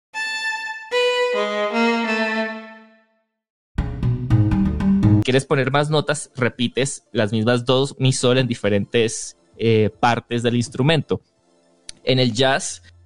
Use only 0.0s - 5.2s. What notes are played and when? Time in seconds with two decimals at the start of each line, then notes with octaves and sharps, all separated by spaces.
0.14 A5
0.91 B4
1.35 G#3
1.73 A#3
2.06 A3
3.78 C#3
4.03 B2
4.30 G#2
4.51 G3
4.65 D2
4.80 G3
5.03 G#2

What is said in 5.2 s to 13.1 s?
quieres poner más notas, repites las mismas do, mi, sol en diferentes eh, partes del instrumento. En el jazz,